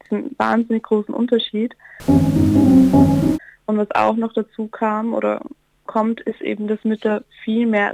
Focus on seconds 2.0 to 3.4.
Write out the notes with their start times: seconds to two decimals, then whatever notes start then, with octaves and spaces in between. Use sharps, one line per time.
2.08 G#1 C#4
2.36 G#2 D#4
2.55 C#4
2.65 F#3 C4
2.93 G#1 C#4
3.22 D#4